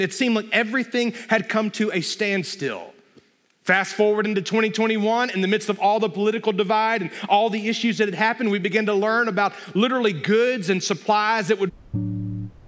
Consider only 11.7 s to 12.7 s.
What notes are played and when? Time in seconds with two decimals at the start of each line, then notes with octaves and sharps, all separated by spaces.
11.93 A2 F#3 D4